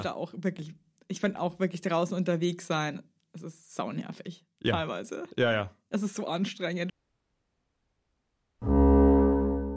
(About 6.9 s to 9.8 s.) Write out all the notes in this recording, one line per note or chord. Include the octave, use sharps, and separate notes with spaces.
C#2